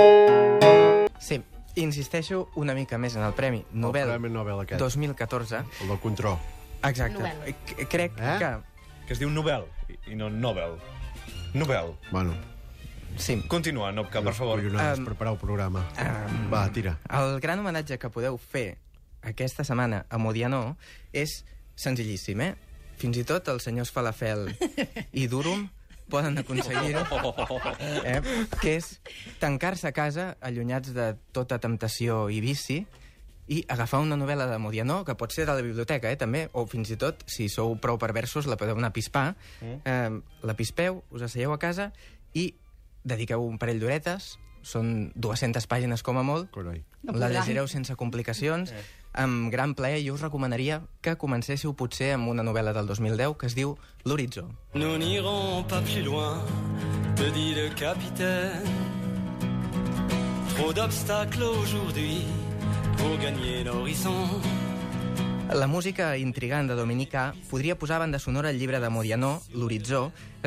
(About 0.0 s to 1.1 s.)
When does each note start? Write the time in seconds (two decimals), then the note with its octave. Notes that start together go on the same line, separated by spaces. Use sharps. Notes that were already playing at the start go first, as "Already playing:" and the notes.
Already playing: G#3
0.27 B2
0.61 A2 E3 G#3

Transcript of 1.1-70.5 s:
Sí, insisteixo una mica més en el Premi Nobel, Premi Nobel aquest. 2014. El del contró. Exacte. Novel·la. C- Crec Eh? que... Que es diu Nobel, i- i no Nobel. Nobel. Bueno, Sí. Continua, Nopca, per favor. collonades, Um, preparar el programa. Um, Va, tira. El gran homenatge que podeu fer aquesta setmana a Modiano és senzillíssim, eh? Fins i tot els senyors Falafel i Durum poden aconseguir-ho, eh? que és tancar-se a casa, allunyats de tota temptació i vici, i agafar una novel·la de Modiano, que pot ser de la biblioteca, eh, també, o fins i tot, si sou prou perversos, la podeu anar a pispar, eh, la pispeu, us asseieu a casa i dediqueu un parell d'horetes, són 200 pàgines com a molt, Carai. No la llegireu sense complicacions, amb gran plaer, i us recomanaria que comencéssiu potser amb una novel·la del 2010 que es diu L'Horitzó. Nous n'irons pas plus loin, te dit le capitaine. Trop d'obstacles aujourd'hui pour gagner l'horizon. La música intrigant de Dominica podria posar banda sonora el llibre de Modiano, L'Horitzó, que